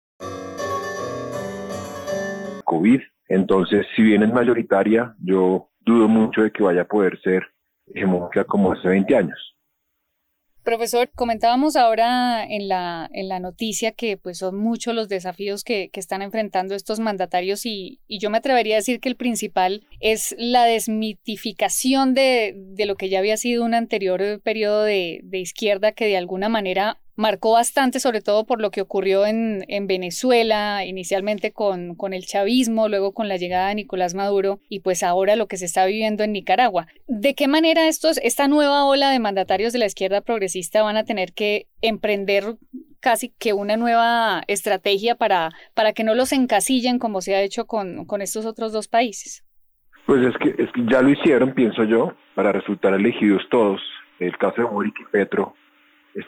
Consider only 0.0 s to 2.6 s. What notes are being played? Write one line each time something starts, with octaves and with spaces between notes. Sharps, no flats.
F#2 E3 A#3
F#2 C#3 G3 A#3 C#4 D5
C#5
D5
E2 B2 A#3 C#4
E2 D3 G3 B4
F#2 D3 A#3 A#4
B4
C#5
D2 D3 G3 D5
C#3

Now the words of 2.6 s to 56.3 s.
COVID. Entonces, si bien es mayoritaria, yo dudo mucho de que vaya a poder ser como hace 20 años. Profesor, comentábamos ahora en la, en la noticia que pues son muchos los desafíos que, que están enfrentando estos mandatarios y, y, yo me atrevería a decir que el principal es la desmitificación de, de lo que ya había sido un anterior periodo de, de izquierda que de alguna manera marcó bastante, sobre todo por lo que ocurrió en, en Venezuela, inicialmente con, el chavismo, luego con la llegada de Nicolás Maduro y pues ahora lo que se está viviendo en Nicaragua. ¿De qué manera estos, esta nueva ola de mandatarios de la izquierda progresista van a tener que emprender casi que una nueva estrategia para, para que no los encasillen como se ha hecho con, con estos otros dos países? Pues es que, es que ya lo hicieron, pienso yo, para resultar elegidos todos. El caso de Boric y Petro es